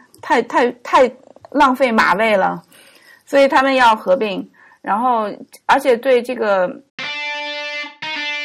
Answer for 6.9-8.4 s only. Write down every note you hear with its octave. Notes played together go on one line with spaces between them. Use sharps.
C4
D4
D#4
D4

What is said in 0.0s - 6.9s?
太太太浪费码位了，所以他们要合并。然后，而且对这个，